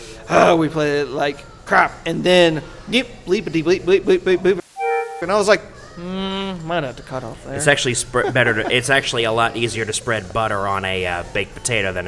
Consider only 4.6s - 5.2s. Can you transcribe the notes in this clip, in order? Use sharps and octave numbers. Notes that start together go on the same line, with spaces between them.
A4 A#4 G5